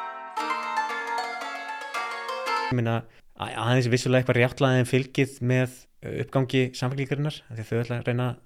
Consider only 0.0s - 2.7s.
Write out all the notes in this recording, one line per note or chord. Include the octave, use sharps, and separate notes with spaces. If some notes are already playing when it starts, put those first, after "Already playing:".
Already playing: A3 C4 F#4 A#5
A#3 D#4 A4 A#5
C6
A#5
A5
A#3 C#4 F4 F5
A#5
F#5
F5
C#4 A4 F5
F#5
A5
C#5
A#3 D#4 F#4 F5
C#5
C5
C4 F4 A4 A#4
A#4